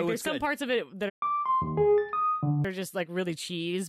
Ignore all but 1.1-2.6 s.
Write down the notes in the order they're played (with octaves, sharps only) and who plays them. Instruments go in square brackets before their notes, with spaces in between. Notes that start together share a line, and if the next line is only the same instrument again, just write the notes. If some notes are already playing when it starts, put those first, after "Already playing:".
[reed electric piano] D6
C6
D#2
G#4
A6
D#6
D3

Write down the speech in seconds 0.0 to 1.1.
Oh, there's some good. parts of it that